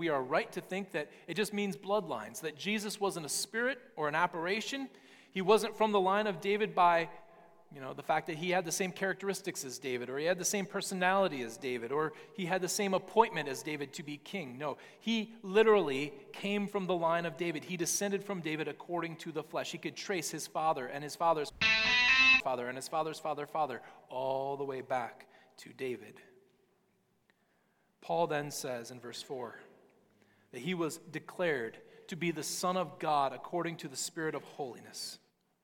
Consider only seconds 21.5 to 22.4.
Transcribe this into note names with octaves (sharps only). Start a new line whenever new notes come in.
A3
B3
C4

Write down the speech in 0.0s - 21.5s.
we are right to think, that it just means bloodlines, that Jesus wasn't a spirit or an apparition. He wasn't from the line of David by you know, the fact that he had the same characteristics as David, or he had the same personality as David, or he had the same appointment as David to be king. No, he literally came from the line of David. He descended from David according to the flesh. He could trace his father and his father's